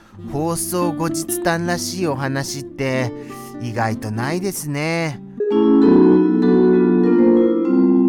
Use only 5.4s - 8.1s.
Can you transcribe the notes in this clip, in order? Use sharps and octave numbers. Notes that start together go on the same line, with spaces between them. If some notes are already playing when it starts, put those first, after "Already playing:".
Already playing: G#4
A3 C#4 E4
F#3 B3 D#4 F#4 A4
B3 E4
F#3 B3 D4 F#4 A4
F#3 B3 D4 F4
A#3 D4 F4 A#4
C5
B3 E4
G3 C4 F4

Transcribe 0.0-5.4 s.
放送後日談らしいお話って意外とないですね。